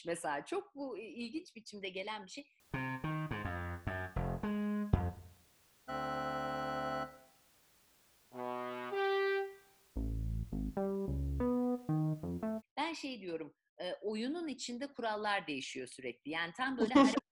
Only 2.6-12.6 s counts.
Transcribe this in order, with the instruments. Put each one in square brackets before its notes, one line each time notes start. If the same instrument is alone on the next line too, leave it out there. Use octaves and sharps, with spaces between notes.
[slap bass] C3
D#3
G#2
F2
F#2
F1
G#3
F2
[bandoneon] D2 C4 E5 F#6
[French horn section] B2
G4
[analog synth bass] A1
G#1
G3
C#2
B3
D#3
F2
A3